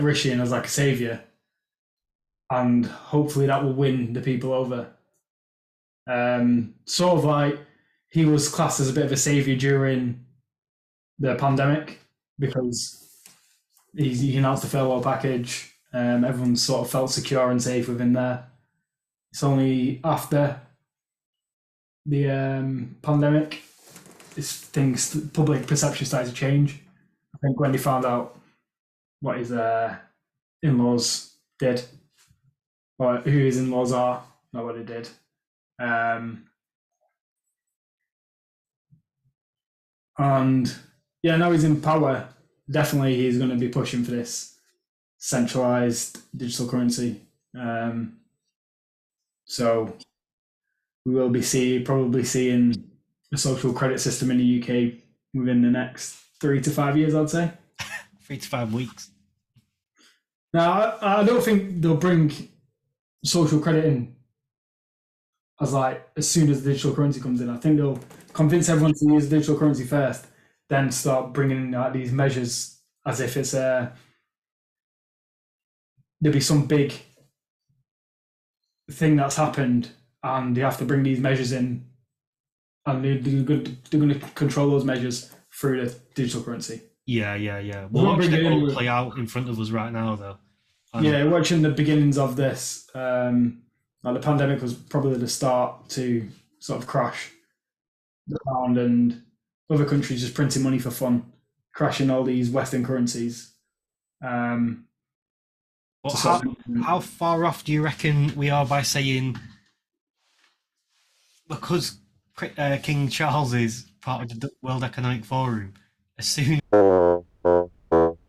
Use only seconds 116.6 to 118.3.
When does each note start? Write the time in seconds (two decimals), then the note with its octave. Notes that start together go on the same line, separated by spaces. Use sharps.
116.73 G#2
116.81 G2
116.90 F#2
116.99 F2
117.45 F2
117.91 E2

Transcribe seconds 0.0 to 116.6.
Rishi in as like a savior and hopefully that will win the people over. Um, sort of like he was classed as a bit of a savior during the pandemic because he's, he announced the furlough package Um, everyone sort of felt secure and safe within there. It's only after the um, pandemic, things public perception started to change. I think when they found out what his uh, in-laws did, or who his in-laws are, not what they did. Um, and yeah, now he's in power. Definitely, he's going to be pushing for this centralized digital currency. Um, so we will be see probably seeing a social credit system in the UK within the next three to five years, I'd say. Three to five weeks. Now, I, I don't think they'll bring social credit in as like as soon as digital currency comes in. I think they'll convince everyone to use digital currency first, then start bringing in like these measures as if it's a there'll be some big thing that's happened, and you have to bring these measures in, and they're, they're going to control those measures through the digital currency. Yeah, yeah, yeah. We'll it it all play out in front of us right now, though. And Yeah, watching the beginnings of this, um, like the pandemic was probably the start to sort of crash the pound and other countries just printing money for fun, crashing all these Western currencies. Um, to how, of- how far off do you reckon we are by saying because uh, King Charles is part of the World Economic Forum, as soon